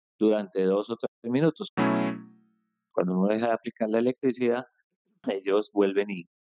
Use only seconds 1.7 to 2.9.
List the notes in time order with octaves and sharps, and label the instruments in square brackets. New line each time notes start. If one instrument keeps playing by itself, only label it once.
[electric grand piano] B2 F#3 A3 C#4 E4